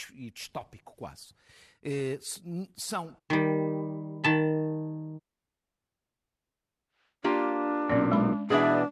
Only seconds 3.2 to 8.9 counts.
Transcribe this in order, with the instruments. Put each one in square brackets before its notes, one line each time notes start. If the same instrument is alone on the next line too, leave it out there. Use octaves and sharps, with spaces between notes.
[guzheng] D#3 G3
D#3 A5 B5
[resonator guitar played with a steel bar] A#3 F4 G4 [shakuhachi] D4
[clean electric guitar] B1 E2 A#2 [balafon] C#4 D5
[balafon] G#3 B5
[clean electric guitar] B2 E3 [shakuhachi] D4 [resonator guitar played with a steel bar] G#4 D5 E5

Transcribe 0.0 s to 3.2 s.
e distópico quase. Eh, são,